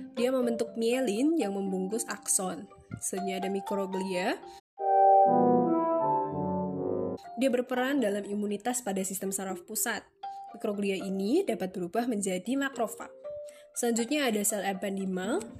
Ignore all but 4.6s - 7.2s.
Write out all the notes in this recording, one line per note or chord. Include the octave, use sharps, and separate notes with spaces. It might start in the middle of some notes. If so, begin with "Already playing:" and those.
G4 A#4 D5 D#5 F#5 G5
B1 B2 F3 G#3 A#3 B3
E4
D2 G4 C5 A5
F#2 D3
G#1 F#2